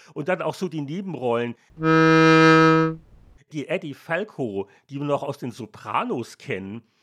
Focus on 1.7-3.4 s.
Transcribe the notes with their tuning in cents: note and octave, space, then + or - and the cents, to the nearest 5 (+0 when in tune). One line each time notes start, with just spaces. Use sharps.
E3 -45